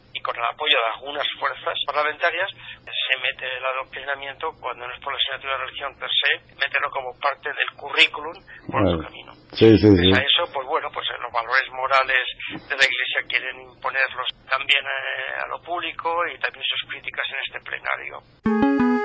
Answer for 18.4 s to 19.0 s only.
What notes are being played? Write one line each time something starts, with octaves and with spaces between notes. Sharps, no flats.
A3 G#4
C#4
B3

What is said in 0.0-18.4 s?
y con el apoyo de algunas fuerzas parlamentarias se mete el adoctrinamiento cuando no es por la asignatura de religión per se, meterlo como parte del currículum por otro camino. Sí, sí, sí. A eso, pues bueno, pues los valores morales de la Iglesia quieren imponerlos también eh, a lo público y también sus críticas en este plenario